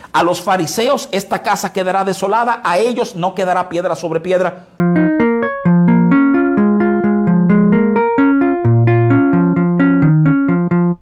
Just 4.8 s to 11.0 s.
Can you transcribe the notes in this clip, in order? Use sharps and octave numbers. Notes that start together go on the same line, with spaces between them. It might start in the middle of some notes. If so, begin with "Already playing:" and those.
Already playing: F3
D#4
A#3
C#5
F3
A#3
C#4
F4
G#3
F4
G#3
F3
G#3
A#3
A#4
C#4
F4
A#2
F4
C#4
F3
F3
C#4
D#3
C#4
F3
F3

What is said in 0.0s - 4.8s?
A los fariseos esta casa quedará desolada, a ellos no quedará piedra sobre piedra.